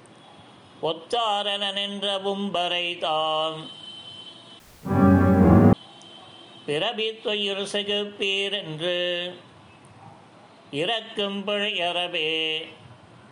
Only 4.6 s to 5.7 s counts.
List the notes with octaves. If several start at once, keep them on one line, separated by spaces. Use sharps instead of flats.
F#1 F#2 A2 G3 B3 C#4
E2 G#2 D#3 F#3 G#3 A#3